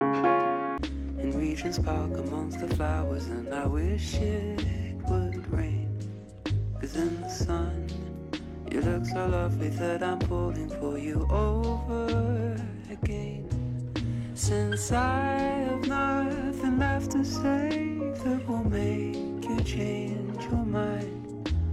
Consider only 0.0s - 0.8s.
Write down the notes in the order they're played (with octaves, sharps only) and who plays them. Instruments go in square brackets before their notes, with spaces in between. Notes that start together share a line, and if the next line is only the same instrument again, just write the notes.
[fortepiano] C#3
C#4 F4